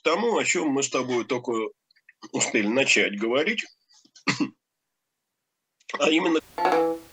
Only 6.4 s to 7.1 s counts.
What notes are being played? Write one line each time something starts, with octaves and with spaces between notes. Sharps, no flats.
F3
F#3
E3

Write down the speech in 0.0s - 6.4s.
тому, о чем мы с тобой только успели начать говорить, а именно